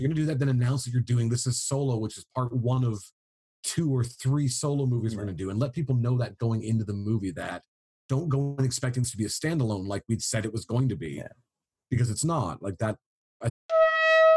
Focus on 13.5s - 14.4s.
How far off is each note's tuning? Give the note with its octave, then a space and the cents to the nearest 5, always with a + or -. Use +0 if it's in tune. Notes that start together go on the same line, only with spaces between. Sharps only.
E5 -45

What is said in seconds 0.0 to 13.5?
you're gonna do that, then announce that you're doing this is solo, which is part one of two or three solo movies we're gonna do, and let people know that going into the movie that don't go in expecting this to be a standalone like we'd said it was going to be, Yeah. because it's not like that. I